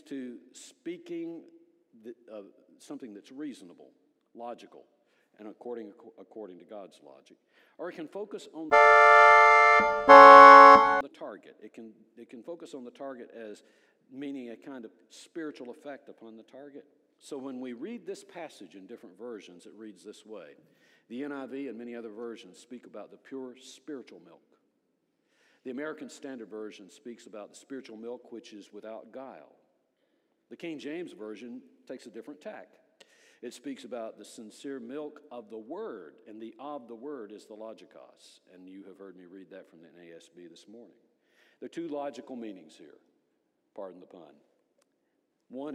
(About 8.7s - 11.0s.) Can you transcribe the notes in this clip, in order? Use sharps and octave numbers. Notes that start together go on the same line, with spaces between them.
A4 D5 F5
C#4 A4 C#5 F#5 C6